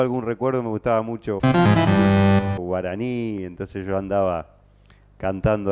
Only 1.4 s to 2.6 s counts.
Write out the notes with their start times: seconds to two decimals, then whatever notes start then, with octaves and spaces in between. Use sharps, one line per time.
1.43 C3
1.54 F3
1.65 G#2
1.76 E3
1.87 G2